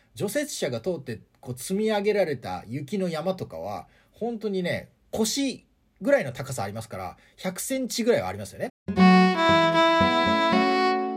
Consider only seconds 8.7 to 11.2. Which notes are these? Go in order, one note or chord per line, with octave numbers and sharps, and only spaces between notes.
G#3
F#3 A3 F#4
E4
E3 G#3
E4
G#3 B3
A3 C#4
A3 C#4 F#4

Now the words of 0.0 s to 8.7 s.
除雪車が通ってこう積み上げられた雪の山とかは、本当にね、腰 ぐらいの高さありますから、100センチぐらいはありますよね。